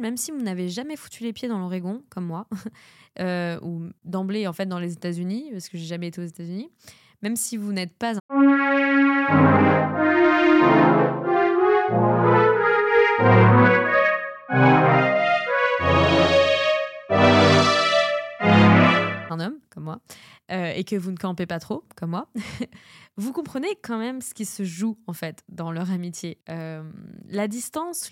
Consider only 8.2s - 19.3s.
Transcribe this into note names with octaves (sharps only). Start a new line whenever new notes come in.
C#4
G2 D#3 G#3 C4
D#4 F4
C#3 E3 A3 C4
F4 G4
F#4 G#4
A#2 F3 G#3
A4 B4
G#4 A#4
G#4 A#4
A2 F#3 B3 A#4 C5
B4 C#5
C#5 D#5
C3 D#3 G3 C4 F#5 G#5
D#5 F5
D#5 F5
B4 C#5
F2 C#3 E3 C#5 D#5
G2 D#3 G3 B3 D5 E5
G#2 F3 G#3 B3 D#5 F5
D5 E5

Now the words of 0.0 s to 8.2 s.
même si vous n'avez jamais foutu les pieds dans l'Oregon, comme moi, euh, ou d'emblée en fait dans les États-Unis, parce que j'ai jamais été aux États-Unis, même si vous n'êtes pas